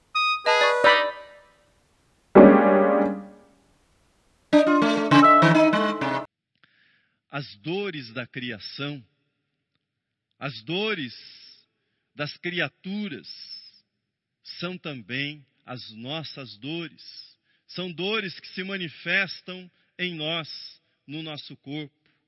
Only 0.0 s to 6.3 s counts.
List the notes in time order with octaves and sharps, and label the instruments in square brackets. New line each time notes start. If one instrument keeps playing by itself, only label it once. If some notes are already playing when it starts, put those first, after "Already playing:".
[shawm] D#6
[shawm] G#4 [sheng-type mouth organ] B4 [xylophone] D#5 A5
[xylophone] D5 C#6
[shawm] D#4 [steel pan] D5 B5 [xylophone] D6 E6 G6
[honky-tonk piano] G3 G#3 A#3 C#4 D4
[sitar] D4
F4
A3
A3
C#3
E5
D#3
D#4
G#3
C3